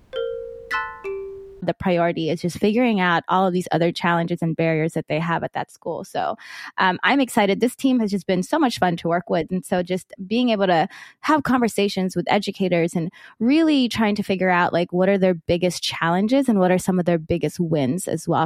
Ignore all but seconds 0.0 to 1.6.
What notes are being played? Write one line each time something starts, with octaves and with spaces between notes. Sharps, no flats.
A#4 C5
A5 C6 E6 F#6 A6 B6
G4 D7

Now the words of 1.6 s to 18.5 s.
the priority is just figuring out all of these other challenges and barriers that they have at that school so um, i'm excited this team has just been so much fun to work with and so just being able to have conversations with educators and really trying to figure out like what are their biggest challenges and what are some of their biggest wins as well